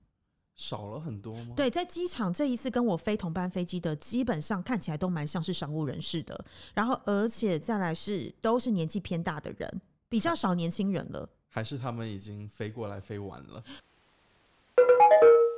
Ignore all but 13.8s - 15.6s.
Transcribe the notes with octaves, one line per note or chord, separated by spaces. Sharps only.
B4
B4
G#5
D#5
A#4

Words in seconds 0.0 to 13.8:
少了很多吗？对，在机场这一次跟我飞同班飞机的，基本上看起来都蛮像是商务人士的，然后而且再来是都是年纪偏大的人，比较少年轻人了。还是他们已经飞过来飞完了？